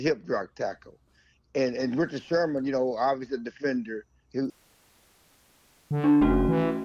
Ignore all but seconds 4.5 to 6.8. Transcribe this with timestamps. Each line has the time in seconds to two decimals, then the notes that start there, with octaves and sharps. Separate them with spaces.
5.91 D3
6.04 D4
6.21 F#1 A3 C#4 F#4
6.48 E3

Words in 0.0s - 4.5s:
hip drop tackle. And and Richard Sherman, you know, obviously a defender who,